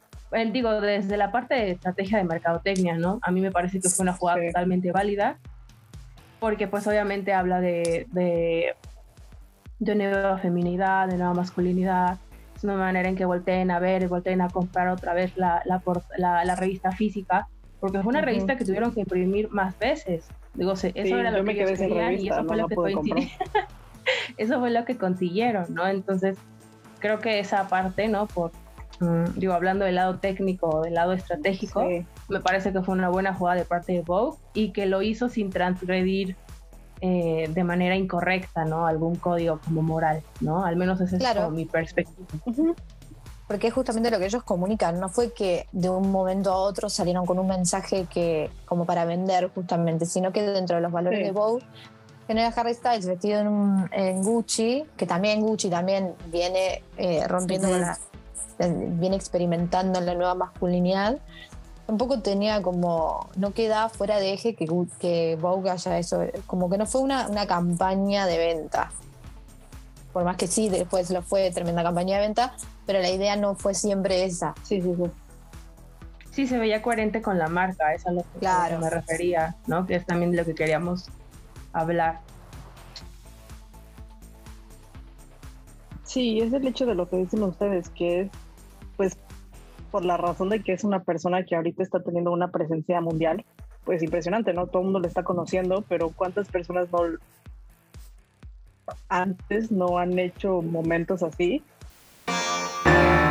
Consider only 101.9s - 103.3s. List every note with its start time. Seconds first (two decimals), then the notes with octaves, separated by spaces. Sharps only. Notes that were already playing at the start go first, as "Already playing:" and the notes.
102.28 F2 A#3
102.85 D#2 B2 D3 E3 F4 A6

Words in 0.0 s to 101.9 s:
digo, desde la parte de estrategia de mercadotecnia, ¿no? A mí me parece que fue una jugada totalmente válida, porque pues obviamente habla de, de, de nueva feminidad, de nueva masculinidad, es una manera en que volteen a ver y volteen a comprar otra vez la, la, la, revista física, porque fue una revista que tuvieron que imprimir más veces. Digo, eso era lo que ellos querían y eso fue lo que eso fue lo que consiguieron, ¿no? Entonces, creo que esa parte, ¿no? Por, mm, digo, hablando del lado técnico, del lado estratégico, me parece que fue una buena jugada de parte de Vogue y que lo hizo sin transgredir eh, de manera incorrecta, ¿no? Algún código como moral, ¿no? Al menos esa es mi perspectiva. Porque es justamente lo que ellos comunican, no fue que de un momento a otro salieron con un mensaje que como para vender justamente, sino que dentro de los valores de Vogue genera Harry Styles vestido en, en, Gucci, que también Gucci también viene eh, rompiendo la, viene experimentando en la nueva masculinidad. Tampoco tenía como, no queda fuera de eje que, que Vogue haya eso, como que no fue una, una campaña de venta. Por más que sí, después lo fue tremenda campaña de venta, pero la idea no fue siempre esa. Sí, sí, sí. Sí, se veía coherente con la marca, eso es a lo que claro. me refería, ¿no? Que es también lo que queríamos hablar. Sí, es el hecho de lo que dicen ustedes, que es, pues, por la razón de que es una persona que ahorita está teniendo una presencia mundial, pues impresionante, ¿no? Todo el mundo le está conociendo, pero ¿cuántas personas no antes no han hecho momentos así?